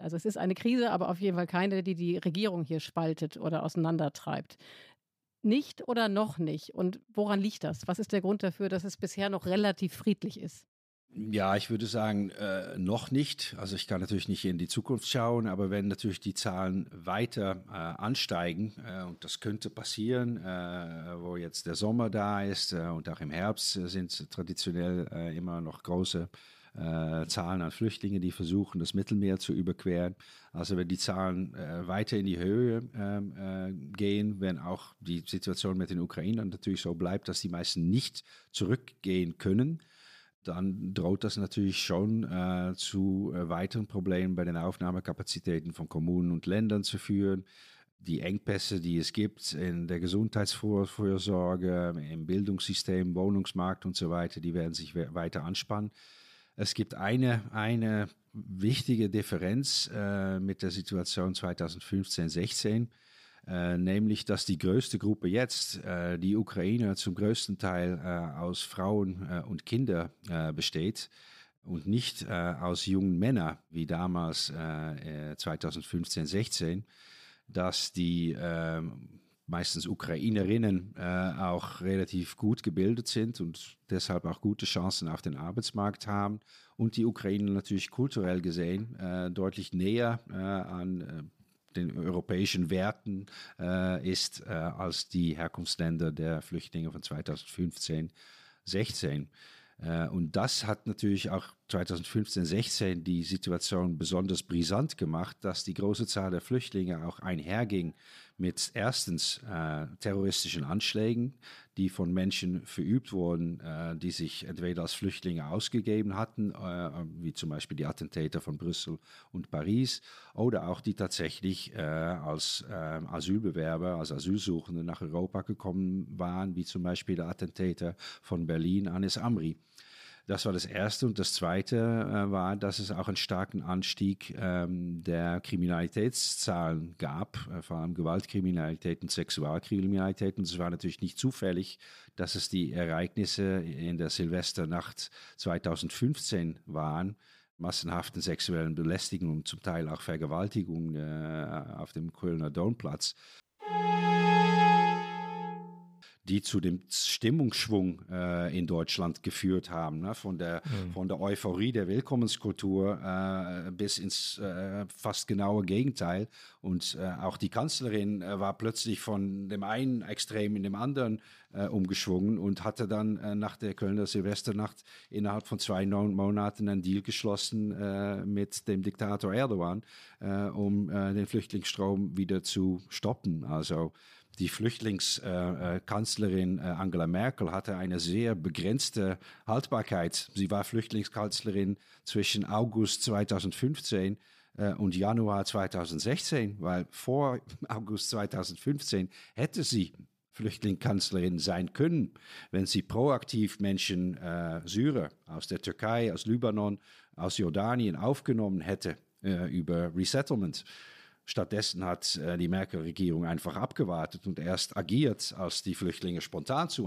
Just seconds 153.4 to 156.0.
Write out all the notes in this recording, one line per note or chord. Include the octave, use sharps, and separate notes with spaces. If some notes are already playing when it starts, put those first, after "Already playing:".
F3 G#4 A4